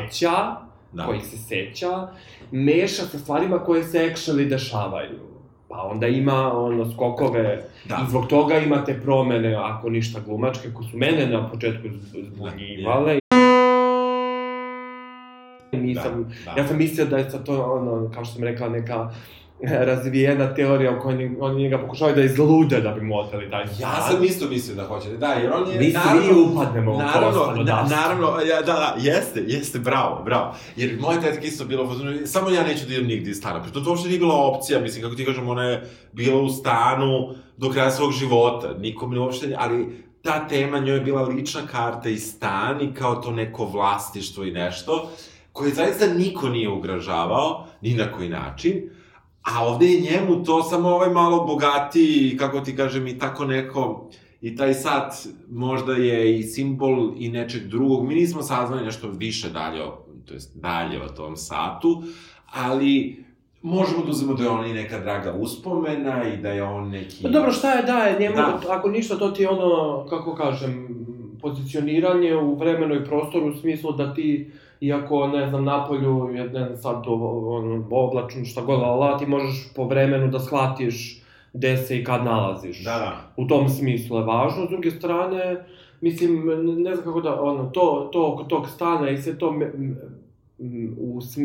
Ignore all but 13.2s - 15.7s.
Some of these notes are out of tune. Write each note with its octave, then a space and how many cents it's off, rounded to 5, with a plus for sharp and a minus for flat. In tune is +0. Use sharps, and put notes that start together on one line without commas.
B3 +20